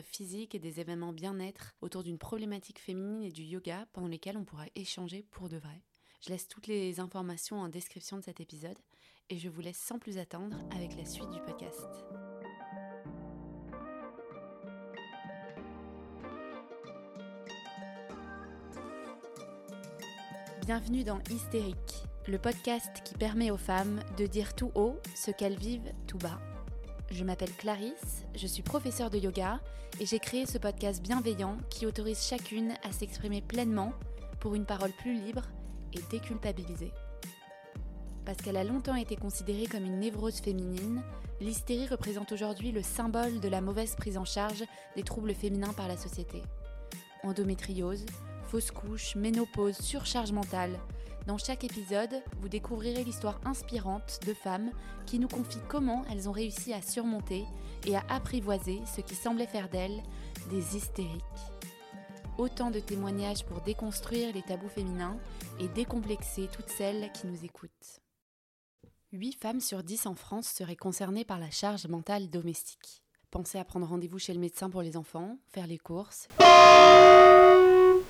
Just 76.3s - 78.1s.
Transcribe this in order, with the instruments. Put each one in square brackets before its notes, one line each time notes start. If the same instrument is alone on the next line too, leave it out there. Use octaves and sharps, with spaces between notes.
[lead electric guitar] F#4 C6 [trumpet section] D#5 [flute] F5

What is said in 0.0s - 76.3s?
physiques et des événements bien-être autour d'une problématique féminine et du yoga pendant lesquels on pourra échanger pour de vrai. Je laisse toutes les informations en description de cet épisode et je vous laisse sans plus attendre avec la suite du podcast. Bienvenue dans Hystérique, le podcast qui permet aux femmes de dire tout haut ce qu'elles vivent tout bas. Je m'appelle Clarisse, je suis professeure de yoga et j'ai créé ce podcast bienveillant qui autorise chacune à s'exprimer pleinement pour une parole plus libre et déculpabilisée. Parce qu'elle a longtemps été considérée comme une névrose féminine, l'hystérie représente aujourd'hui le symbole de la mauvaise prise en charge des troubles féminins par la société. Endométriose, fausse couche, ménopause, surcharge mentale. Dans chaque épisode, vous découvrirez l'histoire inspirante de femmes qui nous confient comment elles ont réussi à surmonter et à apprivoiser ce qui semblait faire d'elles des hystériques. Autant de témoignages pour déconstruire les tabous féminins et décomplexer toutes celles qui nous écoutent. 8 femmes sur 10 en France seraient concernées par la charge mentale domestique. Pensez à prendre rendez-vous chez le médecin pour les enfants, faire les courses,